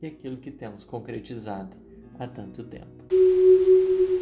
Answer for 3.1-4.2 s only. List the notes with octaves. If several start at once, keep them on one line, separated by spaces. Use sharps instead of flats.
F#4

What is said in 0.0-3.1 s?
e aquilo que temos concretizado há tanto tempo.